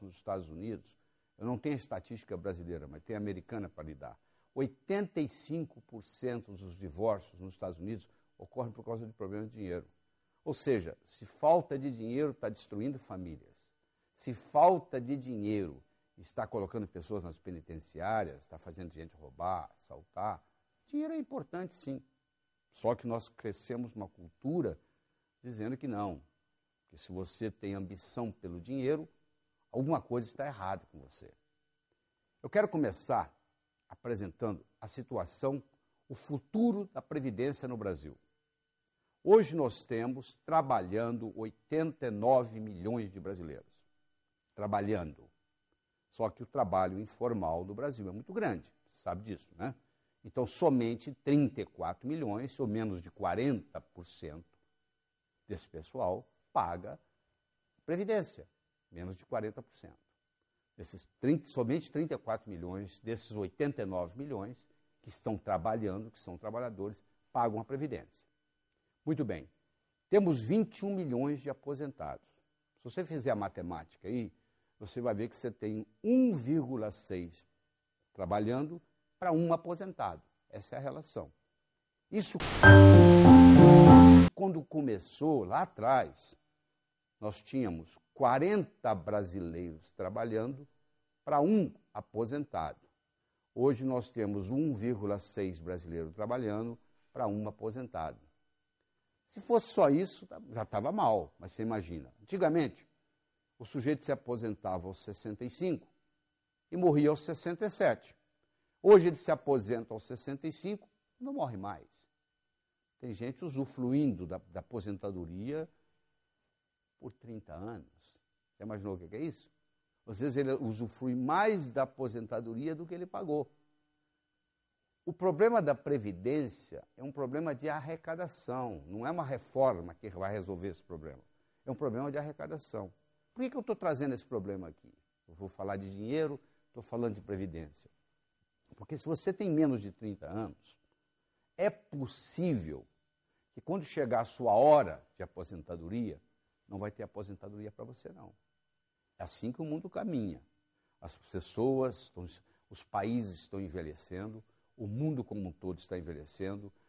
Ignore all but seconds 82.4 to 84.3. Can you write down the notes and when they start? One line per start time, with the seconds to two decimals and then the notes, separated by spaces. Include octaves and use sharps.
82.63 G2 G6
82.93 F3
83.24 F2
83.55 D3 F3
83.86 F2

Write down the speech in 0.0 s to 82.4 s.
nos Estados Unidos, eu não tenho a estatística brasileira, mas tem a americana para lhe dar. 85% dos divórcios nos Estados Unidos ocorrem por causa de problemas de dinheiro. Ou seja, se falta de dinheiro está destruindo famílias, se falta de dinheiro está colocando pessoas nas penitenciárias, está fazendo gente roubar, assaltar, dinheiro é importante sim. Só que nós crescemos uma cultura dizendo que não, que se você tem ambição pelo dinheiro, alguma coisa está errada com você. Eu quero começar apresentando a situação, o futuro da Previdência no Brasil. Hoje nós temos trabalhando 89 milhões de brasileiros. Trabalhando. Só que o trabalho informal no Brasil é muito grande, você sabe disso, né? Então, somente 34 milhões, ou menos de 40% desse pessoal, paga Previdência, menos de 40%. Desses 30, somente 34 milhões, desses 89 milhões que estão trabalhando, que são trabalhadores, pagam a Previdência. Muito bem. Temos 21 milhões de aposentados. Se você fizer a matemática aí, você vai ver que você tem 1,6 trabalhando para um aposentado. Essa é a relação. Isso